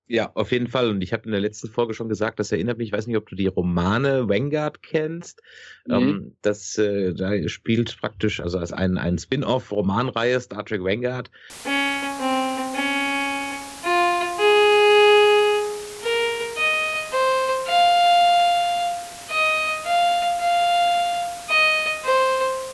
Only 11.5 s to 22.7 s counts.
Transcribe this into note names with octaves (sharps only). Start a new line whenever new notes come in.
C#4
C4
C#4
F4
G#4
A#4
D#5
C5
F5
D#5
F5
F5
D#5
C5